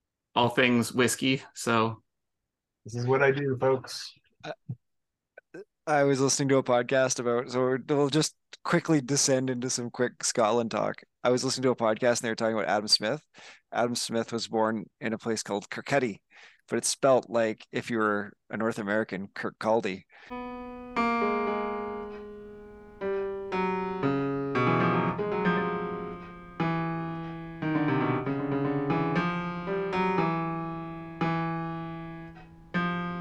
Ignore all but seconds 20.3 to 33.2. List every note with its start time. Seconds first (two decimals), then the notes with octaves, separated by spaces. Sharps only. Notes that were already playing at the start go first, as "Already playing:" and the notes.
Already playing: B3
20.96 A#3
21.21 G#3
21.47 G#3
23.01 G3
23.52 F#3
24.03 C#3
24.55 B2
24.67 E3
24.80 F3
24.93 F#3
25.19 G#3
25.32 F#3
25.45 F3
25.57 F3
26.60 E3
27.62 D#3
27.75 D3
27.88 C3
28.01 B2
28.26 C#3
28.39 D3
28.52 C#3
28.65 D3
28.90 E3
29.15 F3
29.67 G3
29.93 F#3
30.18 E3
31.21 E3
32.74 F3